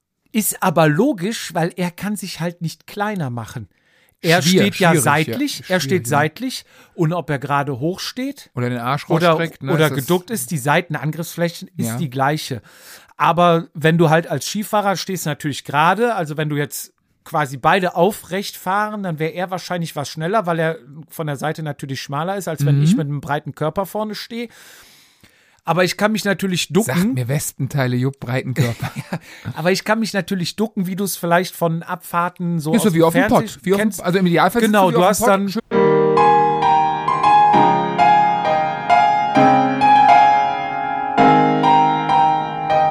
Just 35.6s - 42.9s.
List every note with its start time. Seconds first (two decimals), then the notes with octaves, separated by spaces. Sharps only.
35.71 D#3 G3 A#3
36.17 G#5 C6
36.62 G5 A#5
37.08 C6
37.23 G#5 C6
37.53 C#3 F3 G#3 G5 A#5
37.98 F5 G#5
38.45 D#5 G5
38.90 F5 G#5
39.35 C#3 G#3 C4 D#5 G5
39.81 G#5
39.95 G5
40.08 F5 G#5
41.18 D#3 G#3 C4 F5 G#5
41.63 G5 A#5
42.09 G5 A#5
42.70 D#5 G5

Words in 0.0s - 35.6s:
ist aber logisch, weil er kann sich halt nicht kleiner machen. Er Schwier- steht ja seitlich, ja. er steht ja. seitlich und ob er gerade hoch steht Oder den Arsch oder, rausstreckt. ne, oder geduckt ist, die Seitenangriffsflächen ist Ja. die gleiche. Aber wenn du halt als Skifahrer stehst natürlich gerade, also wenn du jetzt quasi beide aufrecht fahren, dann wäre er wahrscheinlich was schneller, weil er von der Seite natürlich schmaler ist, als wenn Mhm. ich mit einem breiten Körper vorne stehe. Aber ich kann mich natürlich Sagt ducken. mir Westenteile, Jupp, Breitenkörper. Aber ich kann mich natürlich ducken, wie du es vielleicht von Abfahrten so Ist so wie auf dem Pott. Wie auf kennst. also im Idealfall Genau, du auf hast Pott, dann